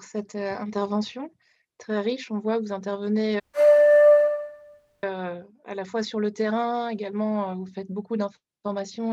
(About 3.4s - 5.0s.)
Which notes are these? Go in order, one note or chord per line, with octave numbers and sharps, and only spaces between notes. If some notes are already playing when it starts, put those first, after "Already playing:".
D5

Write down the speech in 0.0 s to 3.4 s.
cette intervention très riche. On voit que vous intervenez